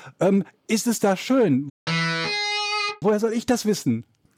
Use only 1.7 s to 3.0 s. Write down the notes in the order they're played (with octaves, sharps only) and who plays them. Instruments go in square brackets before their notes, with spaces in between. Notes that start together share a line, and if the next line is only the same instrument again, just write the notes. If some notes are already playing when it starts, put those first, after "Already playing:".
[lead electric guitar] E3
G#4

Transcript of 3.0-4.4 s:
Woher soll ich das wissen?